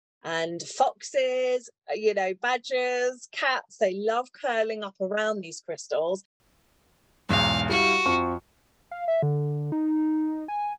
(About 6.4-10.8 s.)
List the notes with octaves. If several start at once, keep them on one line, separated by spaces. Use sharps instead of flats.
B1 E2 G#2 F5
G3 E4 F#4 F5
F2 F3 C#6
F5
E5
D3
D#4
G#5